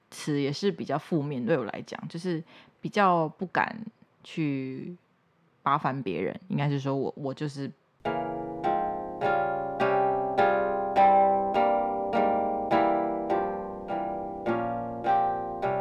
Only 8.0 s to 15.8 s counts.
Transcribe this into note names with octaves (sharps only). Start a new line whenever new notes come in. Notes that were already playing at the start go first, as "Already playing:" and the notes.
C#3 E3 A#3
G#2 F3 C4
C#3 G3 C#4 F4
C3 G3 C#4 G4
G3 C4 F4 G#4
G2 G3 C4 E4
G2 G3 A#3
G#2 G3 A#3
E3 G3 A#3 E4
G2 F3 C4 G4
E3 G3 A#3
A#2 F3 A#3 C#4
A#2 F3 C4 G4
C3 G3 C#4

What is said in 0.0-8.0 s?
词也是比较负面，对我来讲就是比较不敢去麻烦别人。应该是说我我就是。